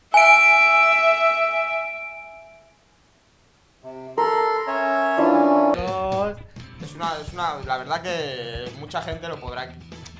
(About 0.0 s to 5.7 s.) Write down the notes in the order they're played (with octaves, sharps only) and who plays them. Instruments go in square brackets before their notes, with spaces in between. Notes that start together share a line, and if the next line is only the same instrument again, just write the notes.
[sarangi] E5 [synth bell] G#5 D7
[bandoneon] C3
[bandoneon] A4 C6 [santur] A#4 B5
[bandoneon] C#4 C#5 E5
[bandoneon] E3 C#4 [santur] D4 E4 F4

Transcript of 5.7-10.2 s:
hardcore. Es una, es una, la verdad que mucha gente lo podrá